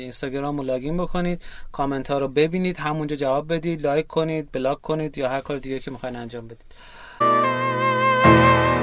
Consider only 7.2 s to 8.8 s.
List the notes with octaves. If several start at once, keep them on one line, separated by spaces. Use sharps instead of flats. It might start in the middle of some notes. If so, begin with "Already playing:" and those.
Already playing: B2 A3 E4 D5
C5
E2 B2 A3 E4